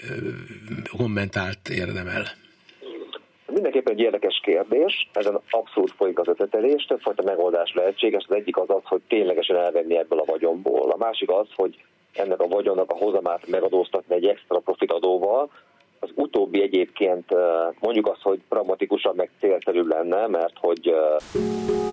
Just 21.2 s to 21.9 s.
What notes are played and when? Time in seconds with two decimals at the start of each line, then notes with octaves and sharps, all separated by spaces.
21.35 A#2 F#3 A3 F#4 G#4
21.68 F#4 G#4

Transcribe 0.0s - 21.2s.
kommentált érdemel? Mindenképpen egy érdekes kérdés, ezen abszolút folyik az ötletelés, többfajta megoldás lehetséges, az egyik az az, hogy ténylegesen elvenni ebből a vagyomból, a másik az, hogy ennek a vagyonnak a hozamát megadóztatni egy extra profitadóval, az utóbbi egyébként mondjuk azt, hogy pragmatikusabb, meg célszerűbb lenne, mert hogy,